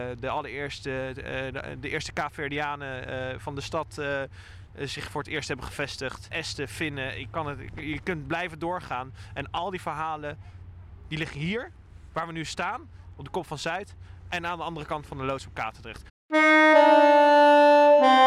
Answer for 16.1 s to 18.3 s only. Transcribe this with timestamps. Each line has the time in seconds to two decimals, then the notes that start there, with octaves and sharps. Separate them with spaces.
16.33 D#4
16.74 D4
18.01 C4